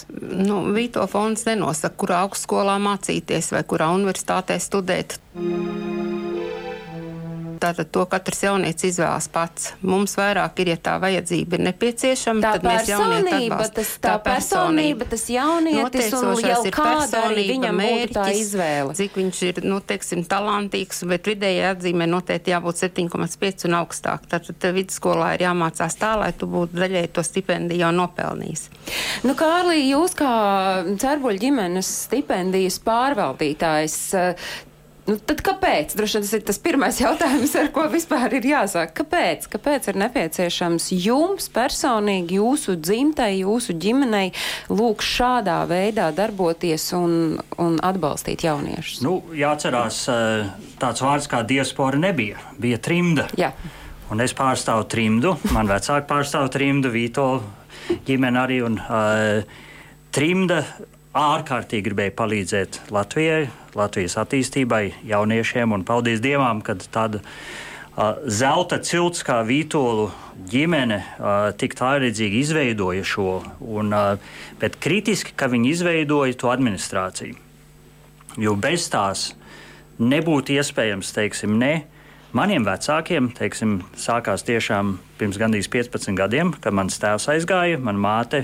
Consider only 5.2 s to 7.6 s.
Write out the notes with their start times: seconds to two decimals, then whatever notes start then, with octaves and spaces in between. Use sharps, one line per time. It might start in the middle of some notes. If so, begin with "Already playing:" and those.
5.32 F3 G#3 F4 D#6
6.29 A4 B4 G5 A5
6.84 E3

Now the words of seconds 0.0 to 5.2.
Nu, Vīto fonds nenosaka, kurā augstskolā mācīties vai kurā universitātē studēt.